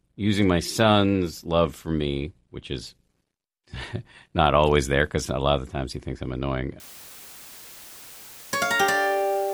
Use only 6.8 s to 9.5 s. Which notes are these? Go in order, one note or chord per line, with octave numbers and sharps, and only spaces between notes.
C#5
F5
A#5
G4
D5